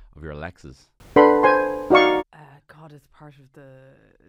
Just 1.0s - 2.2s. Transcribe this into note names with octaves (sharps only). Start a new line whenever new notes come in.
D4 A4 B4 F#5 B5 C6
C5 G#5 C6
D#4 F#4 D5 F5 C#6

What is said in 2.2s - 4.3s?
Uh, God, it's part of the